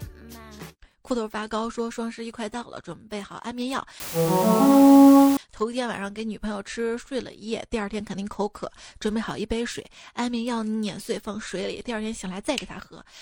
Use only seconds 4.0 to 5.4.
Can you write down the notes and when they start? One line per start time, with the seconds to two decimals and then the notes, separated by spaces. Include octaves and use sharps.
4.14 E3
4.27 F#3
4.42 A3
4.59 C#4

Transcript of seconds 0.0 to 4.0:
裤头发高说双十一快到了，准备好安眠药。